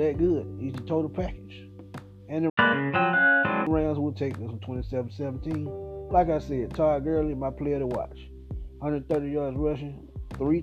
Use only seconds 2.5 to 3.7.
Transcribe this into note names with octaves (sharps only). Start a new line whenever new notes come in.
G#3 A#3 B4 D5
C#3
F3 F#3 G5
C#4 F5 F#6
E3 F#3 G#3 C4 D4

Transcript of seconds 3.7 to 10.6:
Rams will take this one 27-17. Like I said, Todd Gurley, my player to watch. 130 yards rushing, three